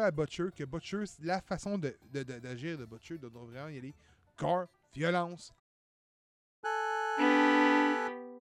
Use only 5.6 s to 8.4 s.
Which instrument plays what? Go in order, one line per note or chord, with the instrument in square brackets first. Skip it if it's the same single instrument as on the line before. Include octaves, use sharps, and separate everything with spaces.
[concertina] A4 G#5 F#6
[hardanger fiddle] B3 G4 [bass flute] D4